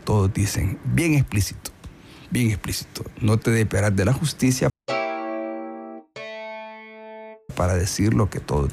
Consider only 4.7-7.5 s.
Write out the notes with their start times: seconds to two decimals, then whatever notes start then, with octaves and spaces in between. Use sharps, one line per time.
4.88 A#3 E4 G4 C#5
6.16 A3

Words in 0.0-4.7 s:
todos dicen. Bien explícito, bien explícito. No te desesperas de la justicia